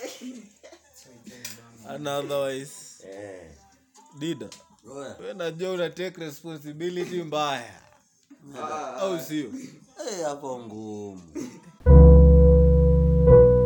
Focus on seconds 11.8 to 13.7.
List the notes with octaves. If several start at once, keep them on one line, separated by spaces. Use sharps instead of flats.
C#2 C#3 E3 B4
B1 B2 B4